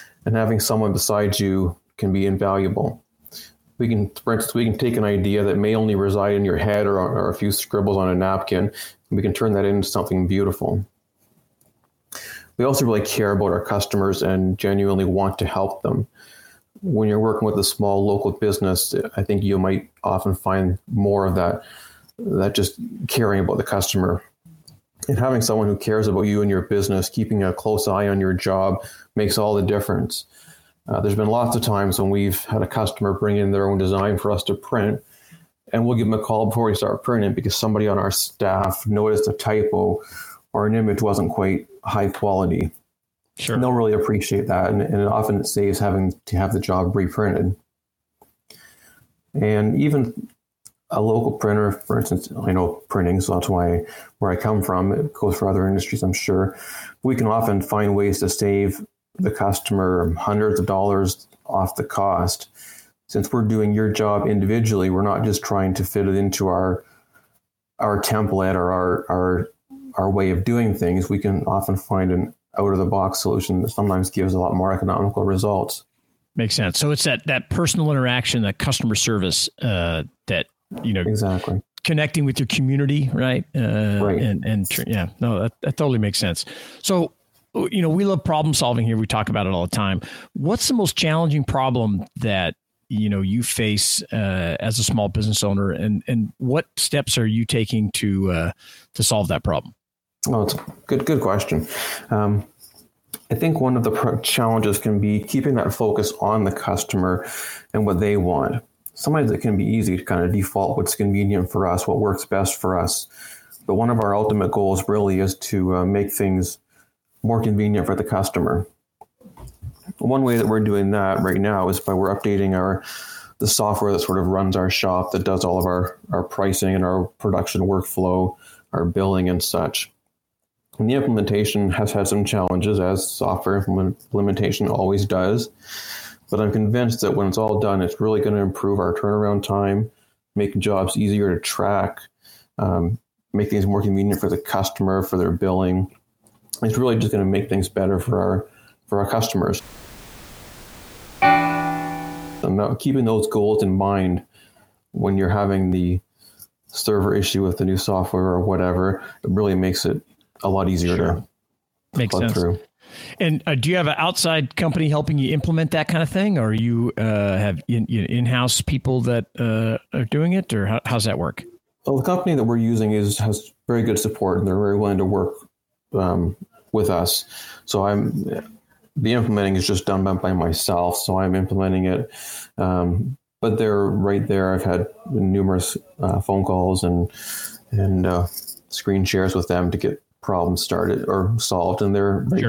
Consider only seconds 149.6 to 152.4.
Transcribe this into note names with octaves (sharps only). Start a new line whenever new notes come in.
E3 D4 F#4 G5